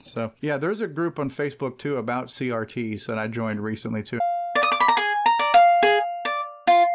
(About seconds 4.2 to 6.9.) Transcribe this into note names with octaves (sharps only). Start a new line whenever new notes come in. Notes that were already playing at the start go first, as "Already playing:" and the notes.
Already playing: F5
D5
D#6
D6
B5
A#5
G#4 G#5
A#5
D5
F5
G#4
D5
F4